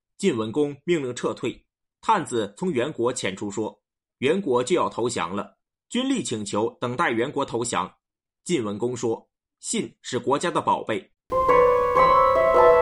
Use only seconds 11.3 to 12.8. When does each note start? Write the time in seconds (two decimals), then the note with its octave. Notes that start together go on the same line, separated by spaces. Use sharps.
11.32 C5
11.48 B4 C#5 D5
11.95 C5 C#5 B5 E6
12.35 E5
12.54 B4 E5 A5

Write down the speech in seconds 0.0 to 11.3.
晋文公命令撤退。探子从元国遣出说，元国就要投降了。军力请求等待元国投降。晋文公说：“信是国家的宝贝，